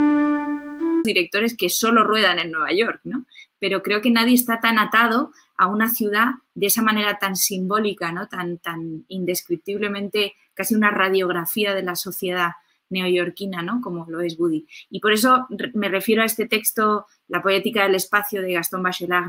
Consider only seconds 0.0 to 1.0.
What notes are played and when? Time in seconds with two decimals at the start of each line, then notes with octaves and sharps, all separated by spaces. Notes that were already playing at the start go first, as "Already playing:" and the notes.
Already playing: D4
0.80 E4